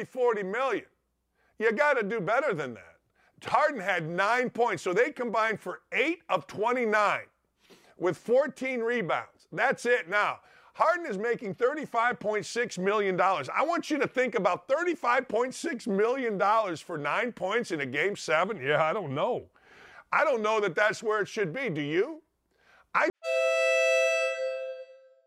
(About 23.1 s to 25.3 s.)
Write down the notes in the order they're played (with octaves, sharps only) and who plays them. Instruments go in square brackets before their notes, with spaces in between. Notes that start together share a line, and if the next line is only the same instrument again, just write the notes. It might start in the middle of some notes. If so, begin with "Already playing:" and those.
[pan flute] C5 [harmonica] E5